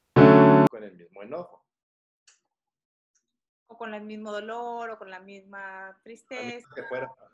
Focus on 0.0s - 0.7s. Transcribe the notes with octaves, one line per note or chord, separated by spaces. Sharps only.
D3 F#3 A3 C#4